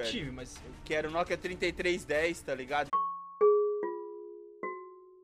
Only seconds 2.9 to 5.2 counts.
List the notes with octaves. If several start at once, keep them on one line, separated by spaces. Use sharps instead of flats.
C#6
G#4
F4
F#4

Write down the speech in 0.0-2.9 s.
velho. tive, mas. Que era o Nokia 3310, tá ligado?